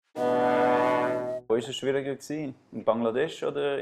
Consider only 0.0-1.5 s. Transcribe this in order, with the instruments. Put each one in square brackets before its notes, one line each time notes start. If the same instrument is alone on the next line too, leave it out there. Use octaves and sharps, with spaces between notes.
[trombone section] A1 B2 [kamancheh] B3 [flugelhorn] D4 [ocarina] D#5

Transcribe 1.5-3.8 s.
war es schwieriger? Gewesen? In Bangladesch oder